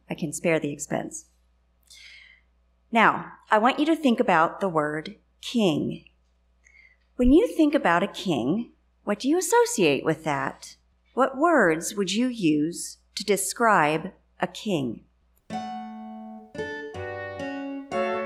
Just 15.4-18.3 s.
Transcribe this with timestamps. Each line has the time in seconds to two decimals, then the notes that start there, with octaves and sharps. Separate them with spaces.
15.50 A3 F#5
16.55 D4 A4
16.94 G2 F#4
17.39 C#4
17.92 A3 F#4 A4 C#5 F5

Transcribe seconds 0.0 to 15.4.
I can spare the expense. Now, I want you to think about the word king. When you think about a king, what do you associate with that? What words would you use to describe a king?